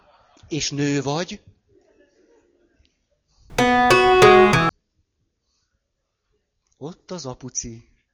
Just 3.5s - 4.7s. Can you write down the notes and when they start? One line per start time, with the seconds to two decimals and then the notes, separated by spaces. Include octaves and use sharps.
3.58 B3
3.90 F#4
4.22 G#3
4.53 E3